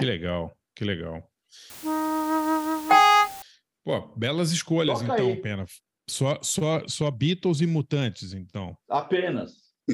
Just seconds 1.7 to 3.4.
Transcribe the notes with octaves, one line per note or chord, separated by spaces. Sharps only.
D#4
G#4 G5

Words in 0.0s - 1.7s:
Que legal, que legal.